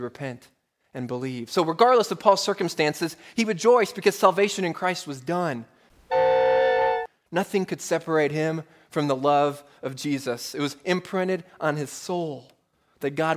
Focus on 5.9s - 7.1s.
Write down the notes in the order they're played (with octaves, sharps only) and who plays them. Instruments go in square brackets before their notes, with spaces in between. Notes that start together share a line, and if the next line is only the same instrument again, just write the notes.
[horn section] A#4 F#5 A5 [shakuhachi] C5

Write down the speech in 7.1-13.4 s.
Nothing could separate him from the love of Jesus. It was imprinted on his soul that God